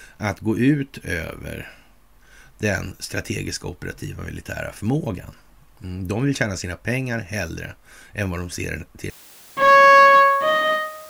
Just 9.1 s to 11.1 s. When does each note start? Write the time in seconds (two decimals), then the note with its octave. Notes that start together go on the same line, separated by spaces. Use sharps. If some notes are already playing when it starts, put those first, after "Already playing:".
9.59 C#5
10.42 D#5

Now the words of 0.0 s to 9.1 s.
att gå ut över den strategiska operativa militära förmågan. Mm, de vill tjäna sina pengar hellre än vad de ser till